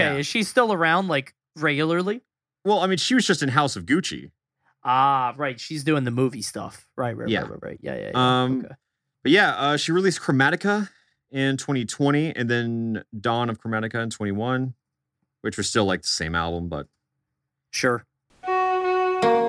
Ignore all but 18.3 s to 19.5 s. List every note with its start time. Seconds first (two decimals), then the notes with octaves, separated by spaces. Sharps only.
18.45 F#4
18.83 F#4
19.22 A#3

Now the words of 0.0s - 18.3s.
Yeah. Is she still around like regularly? Well, I mean, she was just in House of Gucci. Ah, right. She's doing the movie stuff. Right, right, Yeah. right, right, right. Yeah, yeah. yeah. Um, okay. But yeah, uh, she released Chromatica in 2020, and then Dawn of Chromatica in 21, which was still like the same album, but Sure.